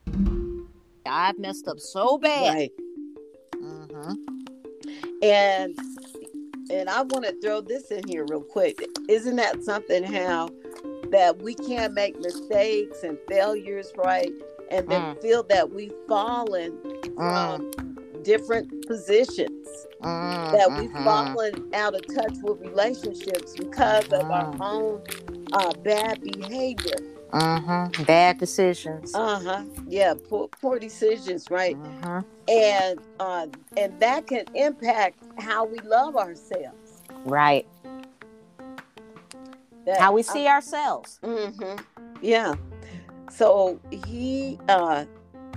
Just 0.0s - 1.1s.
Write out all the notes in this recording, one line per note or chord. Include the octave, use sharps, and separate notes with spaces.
D#3
G3
D#4
F4